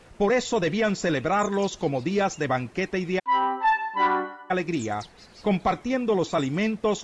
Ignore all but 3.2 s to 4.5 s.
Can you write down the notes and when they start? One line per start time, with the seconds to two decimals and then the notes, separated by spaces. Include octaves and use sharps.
3.28 C4 G4 B5
3.63 A5
3.96 G3 D4 F#4 B5